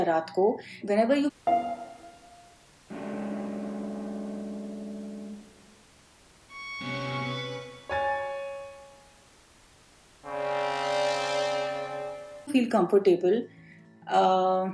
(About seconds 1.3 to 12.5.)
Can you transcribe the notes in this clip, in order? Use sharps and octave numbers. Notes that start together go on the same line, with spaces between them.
F5
F#3 G#3 A3 C#4 D4
C#6
D2 C3 B3 C#4
B4
C#5 G#5 A6
C#3 C4 D5